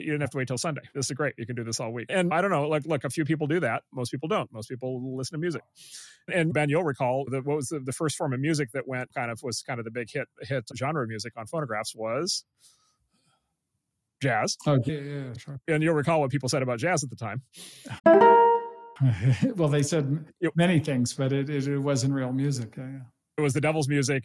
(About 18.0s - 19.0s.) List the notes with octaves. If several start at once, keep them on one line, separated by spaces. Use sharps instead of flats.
E4
G4
A#4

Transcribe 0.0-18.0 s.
You didn't have to wait till Sunday. This is great. You can do this all week. And I don't know, like, look, a few people do that. Most people don't. Most people listen to music. And Ben, you'll recall that what was the, the first form of music that went kind of was kind of the big hit hit genre of music on phonographs was jazz. Oh, yeah, yeah, sure. And you'll recall what people said about jazz at the time.